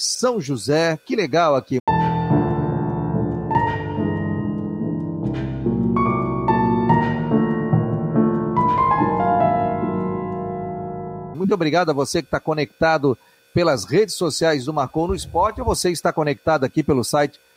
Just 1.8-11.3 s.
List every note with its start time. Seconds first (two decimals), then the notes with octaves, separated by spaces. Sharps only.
1.88 E1 A5
2.30 D2 D3 F3
2.71 E1
3.14 D2 D3 F3
3.51 A5
3.55 G1 A#5
3.97 G2 E3 G#3
4.39 G1
4.80 G2 E3 G#3
5.22 C2
5.64 A#2 F#3
5.96 C#6
6.06 C2 D6
6.48 A#2 F#3 A5
6.89 D#2 A#5
7.31 D3 F3 A3
7.73 D#2
8.14 D3 F3 A3
8.56 G#1 B5
8.78 C6
8.91 G#5
8.98 G2 D#3 F#3 A5
9.20 F5
9.40 G#1 E5
9.82 D#3 F#3